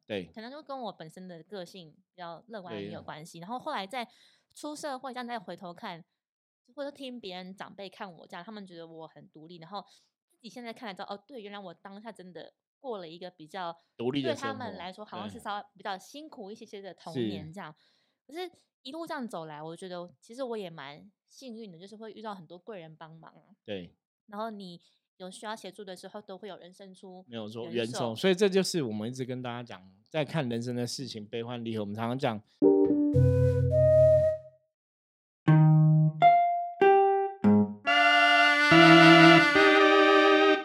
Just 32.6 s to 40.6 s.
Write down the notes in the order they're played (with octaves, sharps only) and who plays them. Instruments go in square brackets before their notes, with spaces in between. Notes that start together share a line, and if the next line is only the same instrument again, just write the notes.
[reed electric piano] D4 G4 A#4
D4
[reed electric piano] F#2 C3 [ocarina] B4
[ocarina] D#5
[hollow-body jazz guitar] D#3
F5
G4
G#2
[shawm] D4 [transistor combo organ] F5
[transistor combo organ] E3 E4 F5
D#4 G4
[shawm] D5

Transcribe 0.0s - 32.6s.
对，可能就跟我本身的个性比较乐观也有关系。然后后来在出社会，这样再回头看，或者听别人长辈看我这样，他们觉得我很独立，然后自己现在看来知道，哦，对，原来我当下真的。过了一个比较独立的对他们来说，好像是稍微比较辛苦一些些的童年这样。可是，一路这样走来，我觉得其实我也蛮幸运的，就是会遇到很多贵人帮忙。对。然后你有需要协助的时候，都会有人伸出没有错援手。所以这就是我们一直跟大家讲，在看人生的事情悲欢离合，我们常常讲，